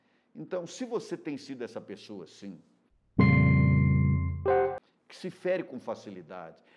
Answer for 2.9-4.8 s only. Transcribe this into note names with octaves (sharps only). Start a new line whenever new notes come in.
F2 A#2 C#3 G3 C6 C7
G4 C5 F#5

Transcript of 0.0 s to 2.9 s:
Então, se você tem sido essa pessoa assim,